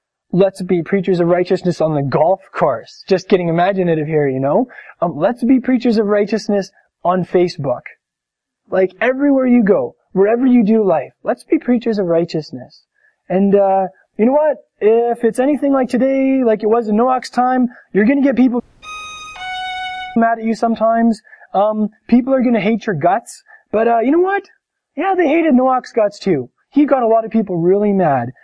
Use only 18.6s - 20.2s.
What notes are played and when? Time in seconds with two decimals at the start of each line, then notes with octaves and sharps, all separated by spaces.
18.84 D#6
19.37 F#5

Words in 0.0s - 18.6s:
Let's be preachers of righteousness on the golf course. Just getting imaginative here, you know? Um, let's be preachers of righteousness on Facebook. Like everywhere you go, wherever you do life, let's be preachers of righteousness. And, uh, you know what? If it's anything like today, like it was in Noach's time, you're gonna get people